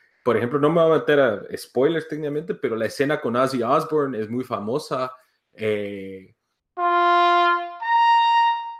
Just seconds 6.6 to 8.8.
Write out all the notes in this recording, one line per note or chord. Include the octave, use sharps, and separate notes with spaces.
F4
A#5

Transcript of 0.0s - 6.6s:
Por ejemplo, no me voy a meter a spoilers técnicamente, pero la escena con Ozzy Osbourne es muy famosa. Eh,